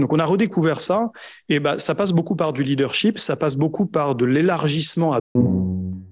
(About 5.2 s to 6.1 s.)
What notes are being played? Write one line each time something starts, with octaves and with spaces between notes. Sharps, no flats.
B2
G2
F#2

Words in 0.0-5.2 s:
Donc on a redécouvert ça, et bah, ça passe beaucoup par du leadership, ça passe beaucoup par de l'élargissement à